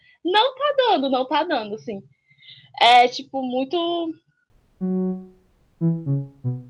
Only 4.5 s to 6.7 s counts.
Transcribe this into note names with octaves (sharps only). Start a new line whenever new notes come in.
F#3
E3
C#3
B2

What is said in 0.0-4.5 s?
não tá dando, não tá dando, assim. É, tipo, muito